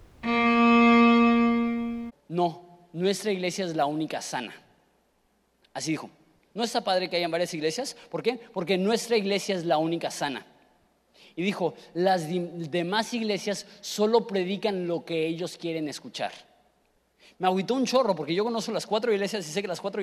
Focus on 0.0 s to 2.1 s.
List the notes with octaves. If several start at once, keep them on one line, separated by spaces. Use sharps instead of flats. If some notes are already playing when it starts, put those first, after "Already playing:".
A#3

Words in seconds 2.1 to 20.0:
no, nuestra iglesia es la única sana. Así dijo, no está padre que hayan varias iglesias, ¿por qué? Porque nuestra iglesia es la única sana. Y dijo, las demás iglesias solo predican lo que ellos quieren escuchar. Me agüitó un chorro porque yo conozco las cuatro iglesias y sé que las cuatro